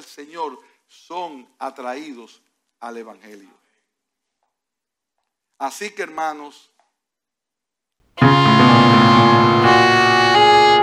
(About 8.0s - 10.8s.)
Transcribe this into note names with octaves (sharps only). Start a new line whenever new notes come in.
C#3 F4
A2
B2
A#2
A2
A#2
A#2
A#2 F#4
G#4